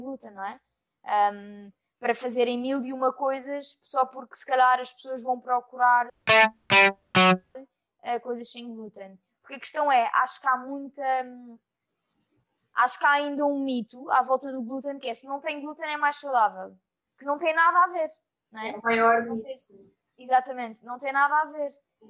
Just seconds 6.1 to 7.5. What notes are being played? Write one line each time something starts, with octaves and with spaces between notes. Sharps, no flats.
A3
G3
F#3